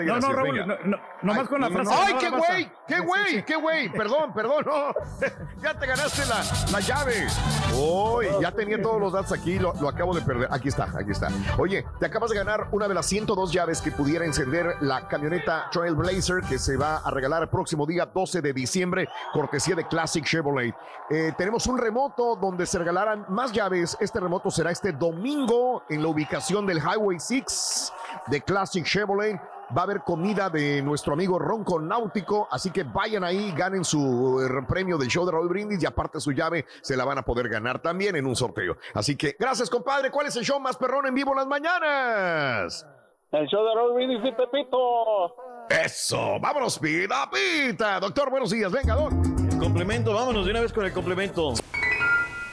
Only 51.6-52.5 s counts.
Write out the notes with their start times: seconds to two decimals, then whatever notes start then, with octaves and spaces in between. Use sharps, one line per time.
51.74 C#7
51.83 B6
51.92 D#7
52.00 F6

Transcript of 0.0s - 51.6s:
de No, gracias. no, Raúl, Venga. no, no, nomás con la no, no, frase. ¡Ay, no, qué güey! ¡Qué güey! ¡Qué güey! Perdón, perdón, no. Ya te ganaste la, la llave. Uy, ya tenía todos los datos aquí, lo, lo acabo de perder. Aquí está, aquí está. Oye, te acabas de ganar una de las 102 llaves que pudiera encender la camioneta Trailblazer que se va a regalar el próximo día 12 de diciembre, cortesía de Classic Chevrolet. Eh, tenemos un remoto donde se regalarán más llaves. Este remoto será este domingo en la ubicación del Highway 6 de Classic Chevrolet. Va a haber comida de nuestro amigo Ronco Náutico, así que vayan ahí, ganen su eh, premio del show de Raúl Brindis y aparte su llave se la van a poder ganar también en un sorteo. Así que gracias, compadre. ¿Cuál es el show más perrón en vivo en las mañanas? El show de Raúl Brindis y Pepito. Eso, vámonos, pita, pita. Doctor, buenos días, venga, doc. Complemento, vámonos de una vez con el complemento.